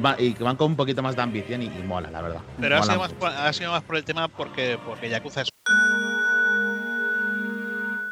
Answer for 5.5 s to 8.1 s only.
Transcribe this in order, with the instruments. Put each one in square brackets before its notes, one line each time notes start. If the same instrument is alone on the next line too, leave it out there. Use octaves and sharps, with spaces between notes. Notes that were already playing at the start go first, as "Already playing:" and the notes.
[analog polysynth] G#3 A#3 A#4 [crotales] F#6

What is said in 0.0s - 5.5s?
y que van con un poquito más de ambición y, mola, la verdad. Pero ha sido, más por, ha sido, más por, el tema porque, porque Yakuza es